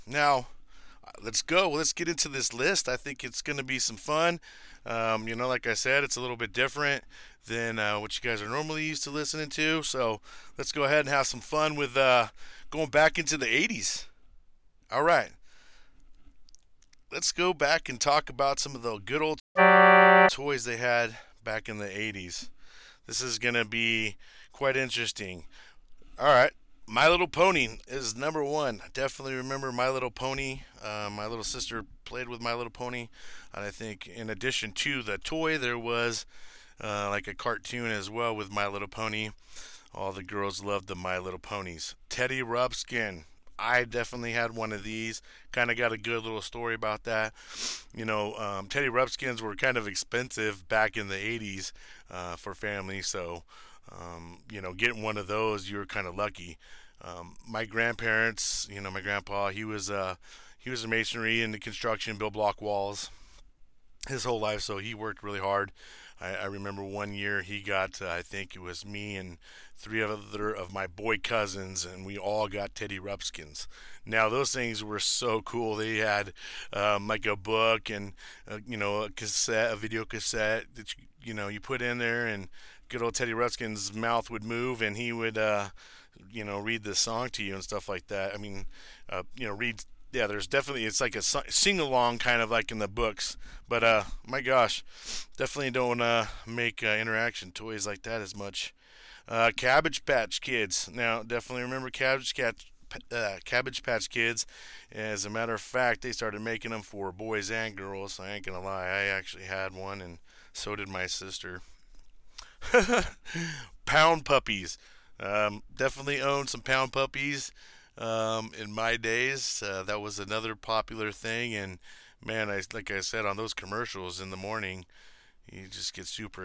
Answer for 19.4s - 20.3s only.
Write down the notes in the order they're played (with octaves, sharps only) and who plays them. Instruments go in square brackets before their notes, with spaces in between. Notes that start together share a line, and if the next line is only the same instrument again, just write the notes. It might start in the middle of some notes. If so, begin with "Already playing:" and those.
[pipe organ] F#3 G4 D5